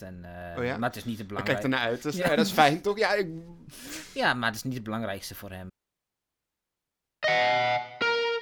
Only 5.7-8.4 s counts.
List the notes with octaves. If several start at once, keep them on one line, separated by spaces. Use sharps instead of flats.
D#5 F#5
A#4